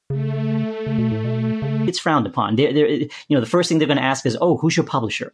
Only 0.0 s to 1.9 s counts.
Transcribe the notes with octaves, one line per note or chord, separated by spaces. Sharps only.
C#3 A3
C#3 A3
B2
A2
B2
C#3